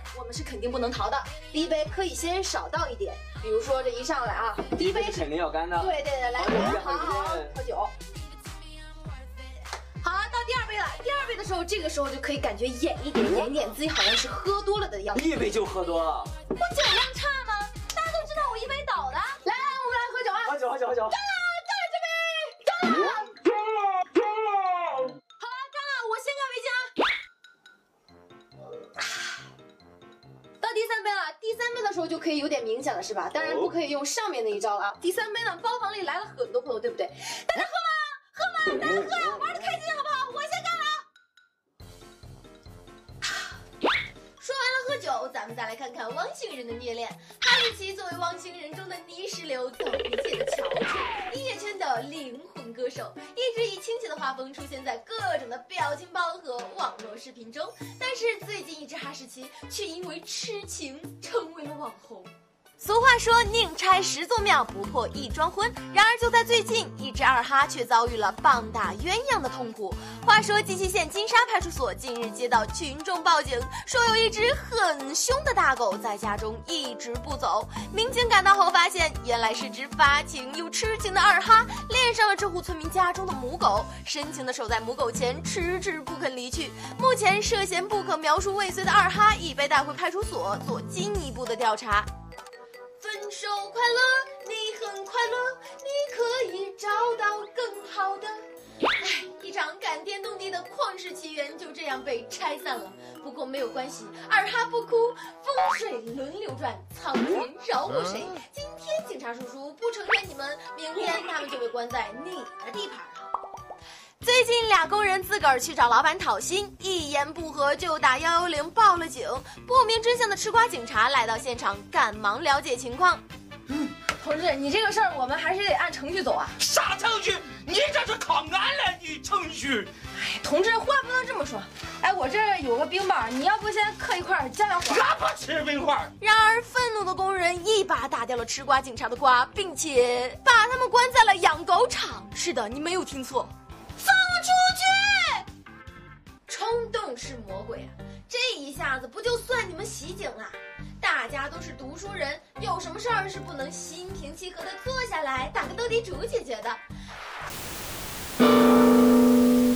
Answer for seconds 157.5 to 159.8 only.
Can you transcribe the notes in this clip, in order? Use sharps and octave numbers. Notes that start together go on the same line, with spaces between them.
B3 A4 A#4 D5